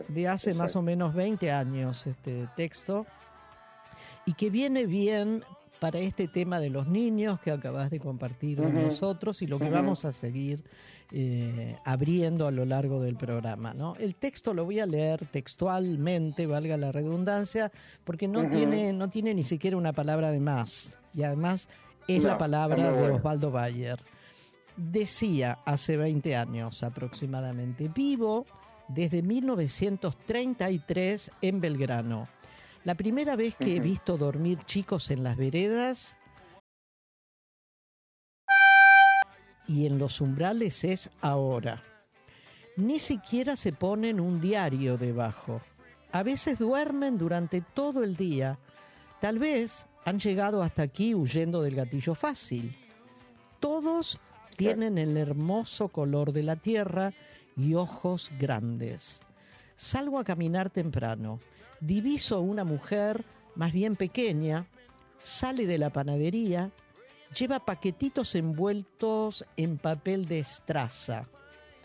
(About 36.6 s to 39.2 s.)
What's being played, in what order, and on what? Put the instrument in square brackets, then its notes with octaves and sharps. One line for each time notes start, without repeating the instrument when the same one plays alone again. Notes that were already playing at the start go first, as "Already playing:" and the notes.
[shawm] G5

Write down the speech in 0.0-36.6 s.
de hace más o menos 20 años este texto, y que viene bien para este tema de los niños que acabas de compartir con nosotros y lo que vamos a seguir eh, abriendo a lo largo del programa. ¿no? El texto lo voy a leer textualmente, valga la redundancia, porque no, tiene, no tiene ni siquiera una palabra de más. Y además es No, la palabra de. Osvaldo Bayer. Decía hace 20 años aproximadamente, vivo desde 1933 en Belgrano. La primera vez que he visto dormir chicos en las veredas